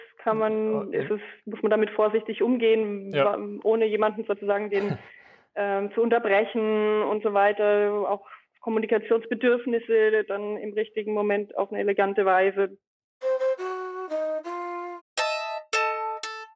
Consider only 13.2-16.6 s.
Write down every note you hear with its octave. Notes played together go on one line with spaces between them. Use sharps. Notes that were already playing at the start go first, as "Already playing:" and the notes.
C5
C5
F#4
D#4
F4
D#5 E5 A5
A4 D#5 A5
A4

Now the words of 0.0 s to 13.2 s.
kann man, ist es, muss man damit vorsichtig umgehen, ja. ohne jemanden sozusagen den ähm, zu unterbrechen und so weiter, auch Kommunikationsbedürfnisse dann im richtigen Moment auf eine elegante Weise